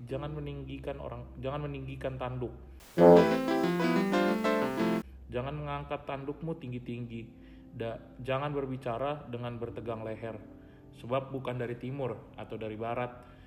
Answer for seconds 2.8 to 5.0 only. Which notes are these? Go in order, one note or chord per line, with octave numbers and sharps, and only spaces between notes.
F2 E3
A3 E4 G4 B4
C4
E4 G4
F3
B3 E4 B4
G3
D4 F4 C5
A3
D4 A4 C5 E5
C3
F3 A3 E4